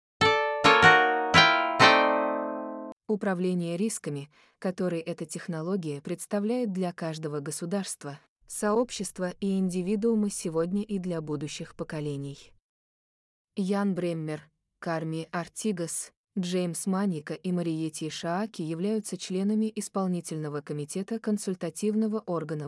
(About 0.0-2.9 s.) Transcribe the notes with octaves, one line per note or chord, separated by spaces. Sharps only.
A4 D5
A#3 F4 A4 A#4 C#5 G#5
D#4 F#4 A#4
E4 F4 F5 G5
A3 C4 D#4 C5 D5 G5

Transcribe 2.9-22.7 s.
Управление рисками, которые эта технология представляет для каждого государства, сообщества и индивидуума сегодня и для будущих поколений. Ян Бреммер, Карми Артигас, Джеймс Маника и Мариетти Шааки являются членами исполнительного комитета консультативного органа